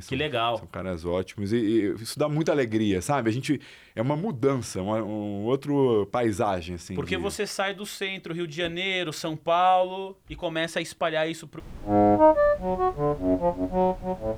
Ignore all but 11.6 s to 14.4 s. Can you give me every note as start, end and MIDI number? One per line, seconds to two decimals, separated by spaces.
11.84 12.14 44
12.18 12.30 63
12.36 12.52 74
12.59 12.74 54
12.78 12.88 66
12.95 13.12 50
13.15 13.34 42
13.40 13.49 53
13.53 13.64 42
13.70 13.91 54
14.02 14.12 54
14.18 14.31 45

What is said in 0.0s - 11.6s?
Que são, legal. São caras ótimos e, e, isso dá muita alegria, sabe? A gente é uma mudança, uma um outro paisagem assim. Porque de... você sai do centro, Rio de Janeiro, São Paulo e começa a espalhar isso para